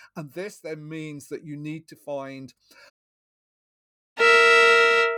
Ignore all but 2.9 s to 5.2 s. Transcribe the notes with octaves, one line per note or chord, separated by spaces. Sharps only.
A#4 E5